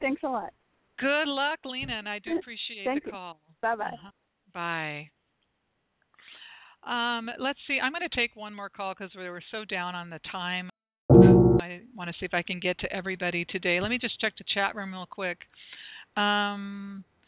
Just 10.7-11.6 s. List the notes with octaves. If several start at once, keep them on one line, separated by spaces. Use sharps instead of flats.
C2 A#2 F#3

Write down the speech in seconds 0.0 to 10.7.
Thanks a lot. Good luck, Lena, and I do appreciate Thank the call. Bye bye. Uh-huh. Bye. Um, let's see. I'm going to take one more call because we were so down on the time.